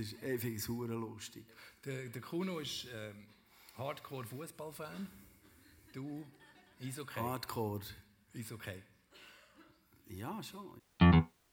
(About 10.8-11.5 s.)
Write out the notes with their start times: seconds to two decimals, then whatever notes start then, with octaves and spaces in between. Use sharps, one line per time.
11.01 F2
11.13 E2